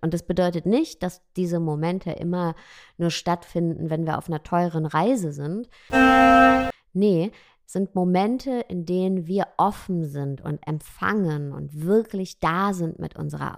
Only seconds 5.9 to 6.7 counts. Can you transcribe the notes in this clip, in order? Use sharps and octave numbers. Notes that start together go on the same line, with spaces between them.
A#3 C4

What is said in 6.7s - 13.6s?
Nee, sind Momente, in denen wir offen sind und empfangen und wirklich da sind mit unserer